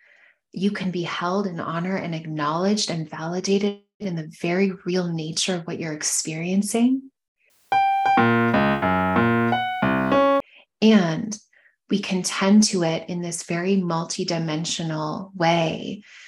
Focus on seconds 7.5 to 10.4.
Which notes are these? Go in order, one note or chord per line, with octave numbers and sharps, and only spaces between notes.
G5
G5
A#2
C#2
F#2
A#2
F#5
C2
C#4